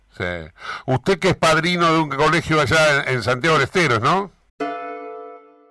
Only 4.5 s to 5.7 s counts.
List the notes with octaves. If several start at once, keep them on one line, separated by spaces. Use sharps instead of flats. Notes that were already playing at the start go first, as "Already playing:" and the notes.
D4 A4 B4 F5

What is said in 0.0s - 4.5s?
Sí. Usted que es padrino de un colegio allá en, en Santiago del Estero, ¿no?